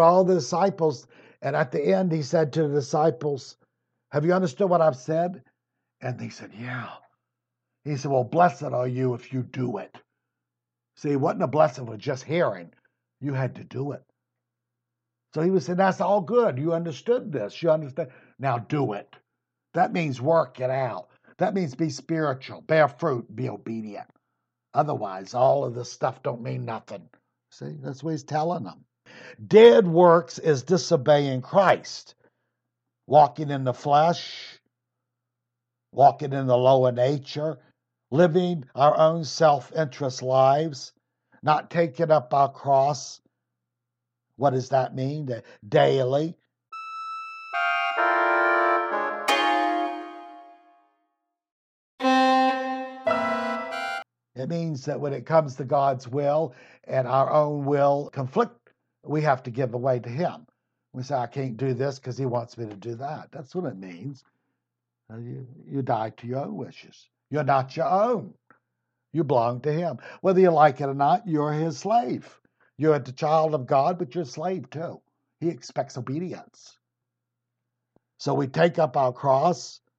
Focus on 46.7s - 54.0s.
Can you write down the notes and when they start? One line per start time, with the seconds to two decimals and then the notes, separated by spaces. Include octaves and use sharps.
46.73 E6
47.54 F5 G5 C#6 D#6 F6
47.97 E4 F4 A4 A#4 D5 G5
48.91 G#3 D4 C#5
49.28 D#4 F4 G#4 C#5
52.02 C4
53.07 A#3 C4 B4 E5 E6
53.71 F5 G5 F#6